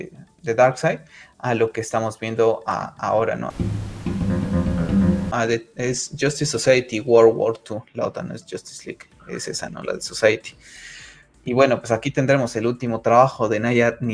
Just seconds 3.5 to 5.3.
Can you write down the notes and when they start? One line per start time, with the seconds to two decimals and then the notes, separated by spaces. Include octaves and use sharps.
3.60 G#2
4.06 G2
4.21 G2
4.29 F2
4.43 G2
4.53 F2
4.66 F2
4.77 E2
4.89 G2
5.01 F2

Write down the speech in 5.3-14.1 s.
Ah, es Justice Society World War II, la otra no es Justice League, es esa, ¿no? La de Society. Y bueno, pues aquí tendremos el último trabajo de Naya